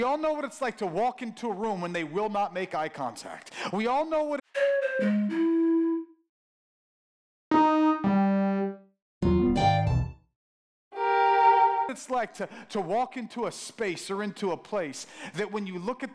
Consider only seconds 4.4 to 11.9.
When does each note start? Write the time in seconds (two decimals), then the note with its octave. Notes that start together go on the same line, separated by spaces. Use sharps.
4.55 C#5
4.82 C5
5.00 G#3
5.30 E4
7.51 D#4
8.04 G3
9.22 E2 F#3 F4
9.39 D1 G3 B3
9.56 G#2 D#3 D5 F5 G5
9.87 B1 E2 B2 A5
10.94 G4 A#4